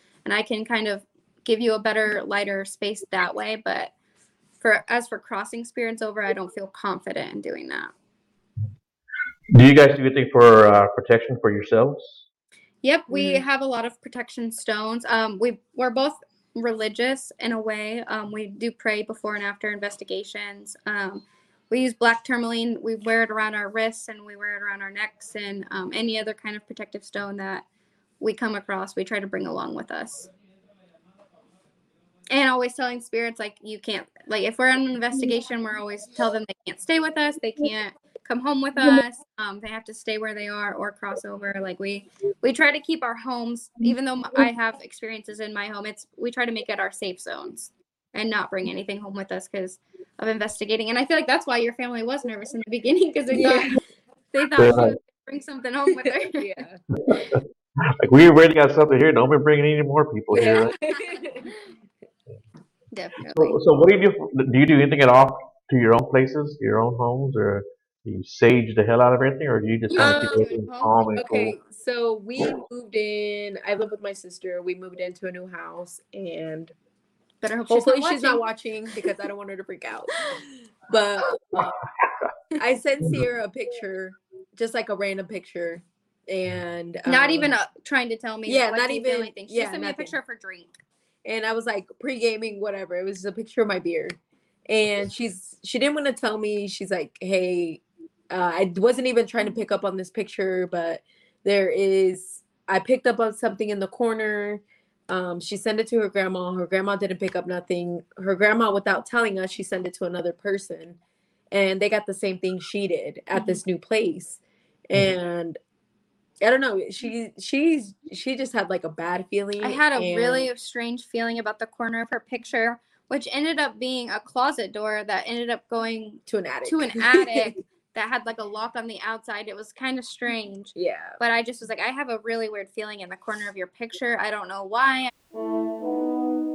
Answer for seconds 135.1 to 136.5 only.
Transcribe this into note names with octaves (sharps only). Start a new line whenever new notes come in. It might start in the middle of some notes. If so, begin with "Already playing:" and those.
A3 E4
B3 D#4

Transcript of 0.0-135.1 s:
and I can kind of give you a better, lighter space that way. But for as for crossing spirits over, I don't feel confident in doing that. Do you guys do anything for uh, protection for yourselves? Yep, we Mhm. have a lot of protection stones. Um, we we're both religious in a way. Um, we do pray before and after investigations. Um, we use black tourmaline. We wear it around our wrists and we wear it around our necks and um, any other kind of protective stone that we come across. We try to bring along with us. And always telling spirits like you can't like if we're on an investigation, we're always tell them they can't stay with us. They can't come home with us. Um, they have to stay where they are or cross over. Like we we try to keep our homes even though i have experiences in my home it's we try to make it our safe zones and not bring anything home with us because of investigating and i feel like that's why your family was nervous in the beginning because they Yeah. thought they thought she would bring something home with her yeah. Like we already got something here. Don't be bringing any more people here. yeah. definitely So, so what do you do? Do you do anything at all to your own places, your own homes, or do you sage the hell out of everything, or do you just kind of keep Um, everything calm and Okay, cool? so we moved in. I live with my sister. We moved into a new house, and better hope hopefully she's not she's not watching. watching because I don't want her to freak out. But uh, I sent Cierra a picture, just like a random picture, and not um, even uh, trying to tell me yeah, what not even- anything. she yeah, sent me a picture of her drink and I was like pre gaming, whatever. It was just a picture of my beer, and she's she didn't want to tell me. She's like, hey, uh, I wasn't even trying to pick up on this picture, but there is. I picked up on something in the corner. Um, she sent it to her grandma. Her grandma didn't pick up nothing. Her grandma, without telling us, she sent it to another person, and they got the same thing she did at this new place. And I don't know. She she's she just had like a bad feeling. I had a and- really strange feeling about the corner of her picture, which ended up being a closet door that ended up going to an attic. to an attic that had like a lock on the outside. It was kind of strange. yeah. But I just was like, I have a really weird feeling in the corner of your picture. I don't know why.